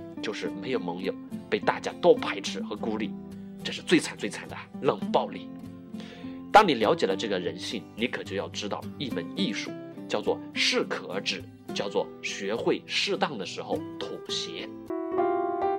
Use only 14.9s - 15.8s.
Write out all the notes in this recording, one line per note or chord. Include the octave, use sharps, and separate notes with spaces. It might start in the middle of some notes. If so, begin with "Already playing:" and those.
Already playing: E4 F#4
F#4
F4 G4
G4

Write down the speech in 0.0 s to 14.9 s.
就是没有盟友，被大家都排斥和孤立，这是最惨最惨的冷暴力。当你了解了这个人性，你可就要知道一门艺术，叫做适可而止，叫做学会适当的时候妥协。